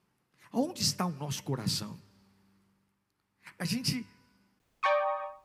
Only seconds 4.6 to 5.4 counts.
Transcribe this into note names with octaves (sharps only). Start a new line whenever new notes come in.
D5 G5 A#5 C#6 D#6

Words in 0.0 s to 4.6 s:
Aonde está o nosso coração? A gente